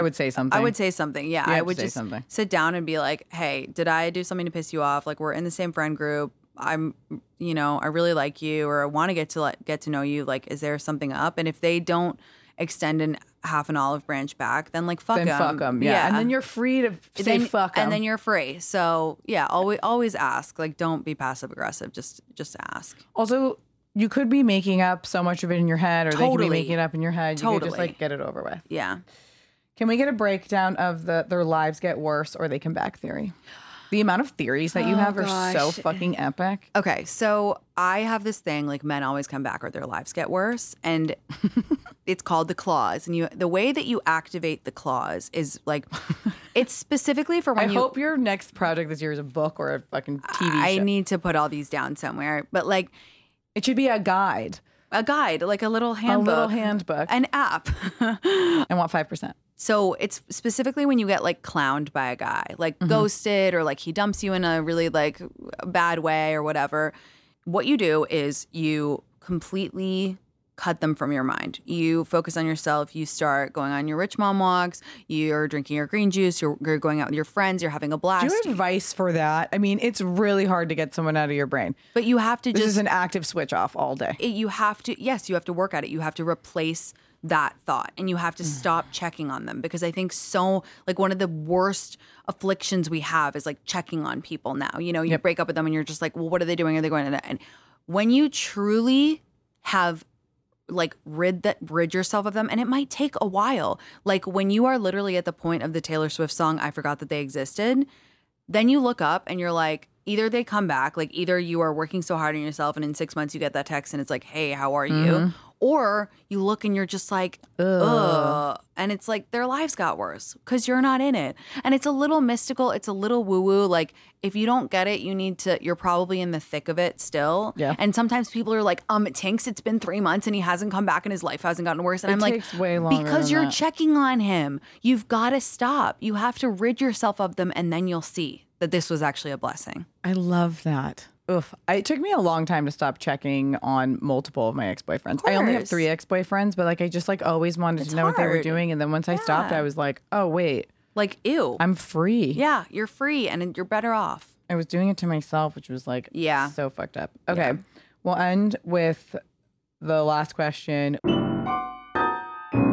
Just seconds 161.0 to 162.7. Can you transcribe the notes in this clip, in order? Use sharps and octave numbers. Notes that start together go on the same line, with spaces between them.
F#1 A2 G3 D4 E7 F#7
F#5 C6 D6
F#5 A5 A#5 D#6 G6 A6
B1 B2 G#3 C#4 D#4 D#7